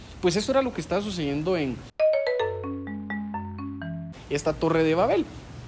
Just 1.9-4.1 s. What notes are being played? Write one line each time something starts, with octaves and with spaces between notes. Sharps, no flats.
D#5
C#5
B4
F#2 A4
C#4
G#3
G#3
F#2
C#4
E3